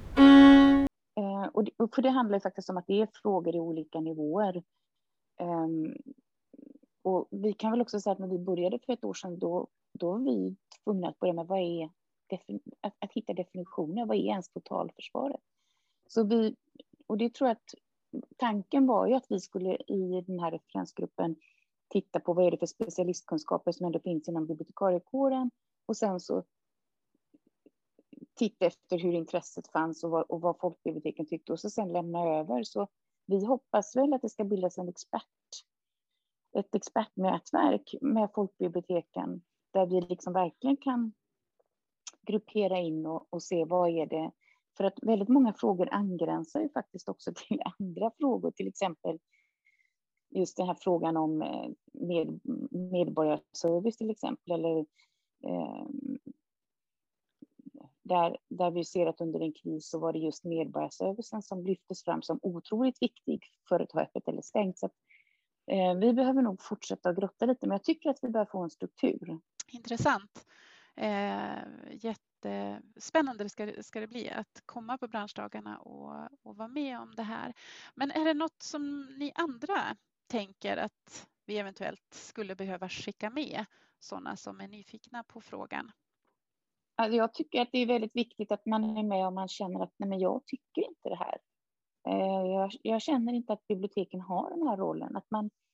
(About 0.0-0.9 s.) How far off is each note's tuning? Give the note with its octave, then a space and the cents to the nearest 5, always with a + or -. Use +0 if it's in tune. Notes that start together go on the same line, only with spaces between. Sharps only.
C#4 +0 F#4 -15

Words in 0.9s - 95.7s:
eh, och det, för det handlar ju faktiskt om att det är frågor i olika nivåer. Ehm, och vi kan väl också säga att när vi började för ett år sedan, då, då var vi tvungna att börja med vad är, att, att hitta definitioner, vad är ens totalförsvaret? Så vi, och det tror jag att tanken var ju att vi skulle i den här referensgruppen titta på vad är det för specialistkunskaper som ändå finns inom bibliotekariekåren och sen så titta efter hur intresset fanns och vad, och vad folkbiblioteken tyckte och så sen lämna över. Så vi hoppas väl att det ska bildas en expert, ett expertnätverk med folkbiblioteken där vi liksom verkligen kan gruppera in och, och se vad är det för att väldigt många frågor angränsar ju faktiskt också till andra frågor, till exempel just den här frågan om eh, med, medborgarservice till exempel, eller eh, där, där vi ser att under en kris så var det just medborgarservicen som lyftes fram som otroligt viktig för att ha öppet eller stängt. Så att, eh, vi behöver nog fortsätta att grotta lite, men jag tycker att vi bör få en struktur. Intressant. Eh, jättespännande ska, ska det bli att komma på branschdagarna och, och vara med om det här. Men är det något som ni andra tänker att vi eventuellt skulle behöva skicka med sådana som är nyfikna på frågan? Alltså jag tycker att det är väldigt viktigt att man är med om man känner att nej men jag tycker inte det här. Eh, jag, jag, känner inte att biblioteken har den här rollen, att man